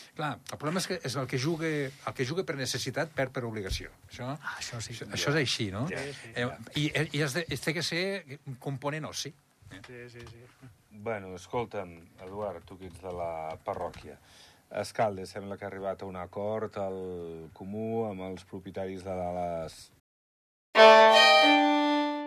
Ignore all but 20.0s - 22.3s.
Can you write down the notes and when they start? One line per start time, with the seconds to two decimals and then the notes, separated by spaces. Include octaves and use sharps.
20.76 A3 D5
21.09 D#5 G5
21.45 D4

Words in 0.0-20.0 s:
clar, el problema és que és el que juga, el que juga per necessitat perd per obligació. Això, Ah, això sí. això, això és així, no? Ja, sí, eh, I, i has de, has de que ser un component oci. Sí, sí, sí. Bueno, escolta'm, Eduard, tu que ets de la parròquia. Escalde, sembla que ha arribat a un acord al comú amb els propietaris de les